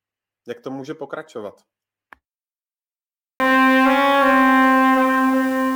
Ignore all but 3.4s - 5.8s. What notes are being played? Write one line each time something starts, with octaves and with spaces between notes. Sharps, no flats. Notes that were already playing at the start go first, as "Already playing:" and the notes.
Already playing: C4
C#4
C4
C4
C4